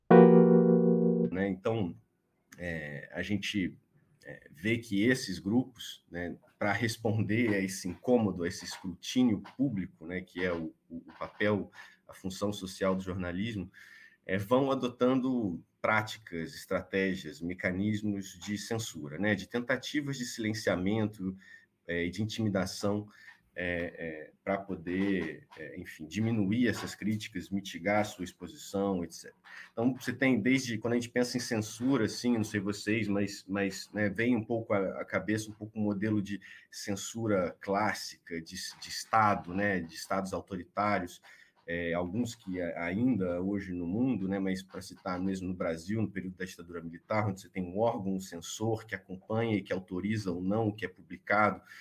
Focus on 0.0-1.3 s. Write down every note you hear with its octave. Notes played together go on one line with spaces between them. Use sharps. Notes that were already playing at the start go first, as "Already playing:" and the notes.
F3 A#3 F#4 G4 A#4 B4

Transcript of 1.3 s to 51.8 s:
Né? Então, a gente é, vê que esses grupos, né, para responder a esse incômodo, a esse escrutínio público, né, que é o, o papel, a função social do jornalismo, é, vão adotando práticas, estratégias, mecanismos de censura, né, de tentativas de silenciamento é, e de intimidação é, é, para poder, é, enfim, diminuir essas críticas, mitigar a sua exposição, etc. Então, você tem, desde quando a gente pensa em censura, assim, não sei vocês, mas, mas né, vem um pouco à cabeça um pouco um modelo de censura clássica, de, de Estado, né, de Estados autoritários, é, alguns que ainda hoje no mundo, né, mas para citar mesmo no Brasil, no período da ditadura militar, onde você tem um órgão, um censor que acompanha e que autoriza ou não o que é publicado,